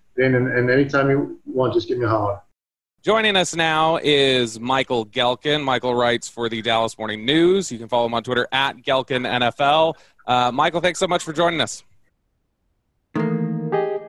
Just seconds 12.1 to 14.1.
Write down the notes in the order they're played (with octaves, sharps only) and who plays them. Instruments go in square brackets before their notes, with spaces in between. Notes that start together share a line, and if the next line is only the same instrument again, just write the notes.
[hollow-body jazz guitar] D#3 A#3 [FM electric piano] E3 A3
[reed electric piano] G4 G#4 D#5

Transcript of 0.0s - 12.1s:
and, and anytime you want, just give me a holler. Joining us now is Michael Gehlken. Michael writes for the Dallas Morning News. You can follow him on Twitter at Gehlken NFL. Uh, Michael, thanks so much for joining us.